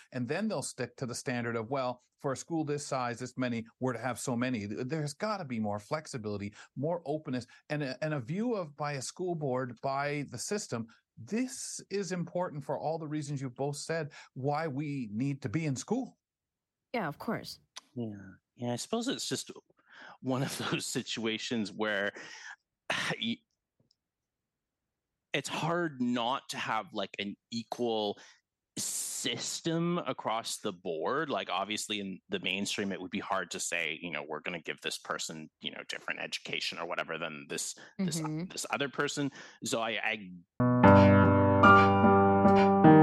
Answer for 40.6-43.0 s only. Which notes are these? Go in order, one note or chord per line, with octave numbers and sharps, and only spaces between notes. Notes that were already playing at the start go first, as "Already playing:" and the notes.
Already playing: B2
G2
G2
G3 D6 F6
G3
G3
D#3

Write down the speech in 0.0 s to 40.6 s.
And then they'll stick to the standard of well for a school this size this many we're to have so many. There's got to be more flexibility more openness and a, and a view of by a school board by the system this is important for all the reasons you've both said why we need to be in school. Yeah of course. Yeah yeah i suppose it's just one of those situations where it's hard not to have like an equal system across the board. Like obviously in the mainstream it would be hard to say you know we're going to give this person you know different education or whatever than this mm-hmm. this this other person. So I, I